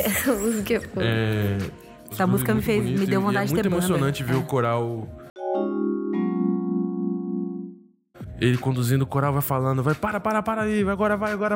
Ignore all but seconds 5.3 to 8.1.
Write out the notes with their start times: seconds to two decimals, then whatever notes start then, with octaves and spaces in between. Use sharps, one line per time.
5.36 F#4 C#5 D#5 G5 G#5
5.54 G#3 C#4 D#4 F4 G4
6.13 F#3 G#3 A#3 B3 C#4 F4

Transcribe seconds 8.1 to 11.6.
Ele conduzindo o coral, vai falando, vai, para, para, para aí, vai, agora vai, agora